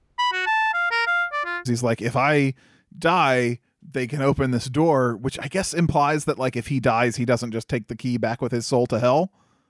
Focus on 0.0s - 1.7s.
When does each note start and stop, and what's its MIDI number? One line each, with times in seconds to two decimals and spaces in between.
0.19 0.32 83
0.32 0.45 66
0.47 0.72 81
0.74 0.89 77
0.92 1.06 70
1.07 1.25 77
1.33 1.42 74
1.45 1.58 65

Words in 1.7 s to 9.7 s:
he's like if i die they can open this door which i guess implies that like if he dies he doesn't just take the key back with his soul to hell